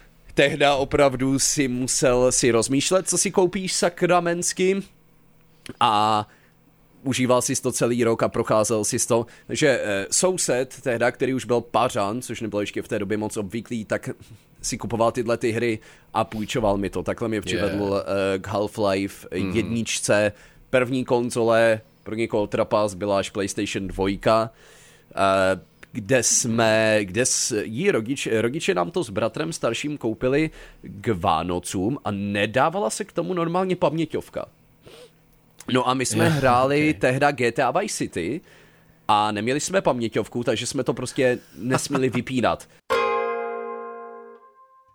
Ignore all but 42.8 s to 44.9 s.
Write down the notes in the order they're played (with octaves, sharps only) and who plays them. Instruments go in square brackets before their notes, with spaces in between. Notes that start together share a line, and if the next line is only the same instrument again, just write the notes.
[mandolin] A#3 D4 G#4 [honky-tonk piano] C5 C6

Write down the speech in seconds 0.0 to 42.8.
tehda opravdu si musel si rozmýšlet, co si koupíš sakramensky a užíval si to celý rok a procházel si to. Takže e, soused tehda, který už byl pařan, což nebylo ještě v té době moc obvyklý, tak si kupoval tyhle ty hry a půjčoval mi to. Takhle mě přivedl yeah. uh, k Half-Life mm. jedničce. První konzole pro někoho trapas byla až PlayStation 2. Uh, kde jsme, kde jí rodiče, rodiče nám to s bratrem starším koupili k Vánocům a nedávala se k tomu normálně paměťovka. No a my jsme yeah, hráli okay. tehda GTA Vice City a neměli jsme paměťovku, takže jsme to prostě nesměli vypínat.